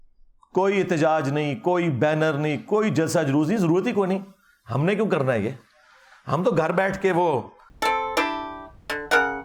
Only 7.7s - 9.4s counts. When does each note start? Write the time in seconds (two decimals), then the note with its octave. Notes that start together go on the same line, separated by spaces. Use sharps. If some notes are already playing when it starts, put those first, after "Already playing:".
7.82 C4 A4
8.17 D4 E4 G4
8.90 D3
9.11 C#3 A#4 F#5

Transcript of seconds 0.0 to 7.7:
کوئی احتجاج نہیں، کوئی بینر نہیں، کوئی جلسہ جلوس نہیں، ضرورت ہی کوئی نہیں۔ ہم نے کیوں کرنا ہے یہ؟ ہم تو گھر بیٹھ کے وہ